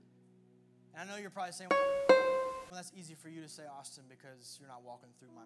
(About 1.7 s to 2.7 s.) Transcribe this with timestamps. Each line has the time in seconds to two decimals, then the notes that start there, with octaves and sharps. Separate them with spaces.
1.71 C#5
2.09 C5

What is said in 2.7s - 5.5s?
well, that's easy for you to say, Austin, because you're not walking through my